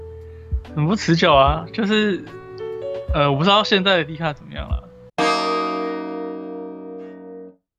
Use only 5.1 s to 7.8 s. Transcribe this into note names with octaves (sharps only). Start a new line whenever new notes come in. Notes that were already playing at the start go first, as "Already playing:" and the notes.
F#2 A#3 D#4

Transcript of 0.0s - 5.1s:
很不持久啊，就是，呃，我不知道现在的 D 卡怎么样了。